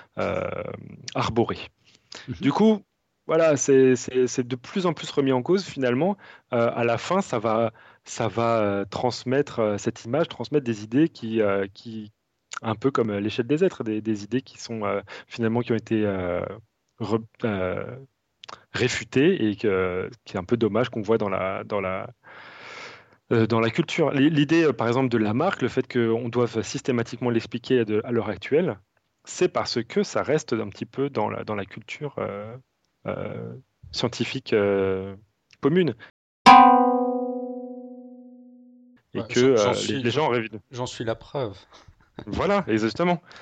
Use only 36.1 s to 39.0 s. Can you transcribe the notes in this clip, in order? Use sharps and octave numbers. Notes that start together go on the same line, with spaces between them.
B3 C4